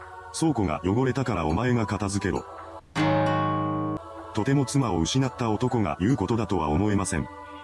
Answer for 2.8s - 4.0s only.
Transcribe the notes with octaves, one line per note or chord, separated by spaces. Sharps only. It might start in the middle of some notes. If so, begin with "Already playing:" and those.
G#2 D#3 F#3 G#4
F#4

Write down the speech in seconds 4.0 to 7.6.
とても妻を失った男が言うことだとは思えません。